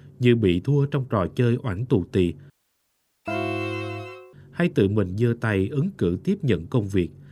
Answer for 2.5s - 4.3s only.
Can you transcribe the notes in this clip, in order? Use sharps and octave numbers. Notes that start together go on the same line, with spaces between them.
G#2 E4 F#4 C5 F5 E6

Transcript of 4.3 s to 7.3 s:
hay tự mình giơ tay ứng cử tiếp nhận công việc